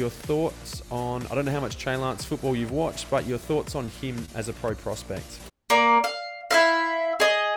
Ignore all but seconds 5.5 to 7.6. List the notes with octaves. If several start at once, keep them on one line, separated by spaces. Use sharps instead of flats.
A#3 D5
F5
E4 E5 F5
G#4 D#5